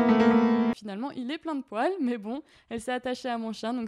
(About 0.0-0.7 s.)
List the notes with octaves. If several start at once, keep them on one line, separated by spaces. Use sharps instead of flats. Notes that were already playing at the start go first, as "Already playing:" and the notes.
Already playing: A#3 B3 E4
A3
A#3
A3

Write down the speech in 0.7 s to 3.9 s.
Finalement, il est plein de poils, mais bon, elle s'est attachée à mon chien, donc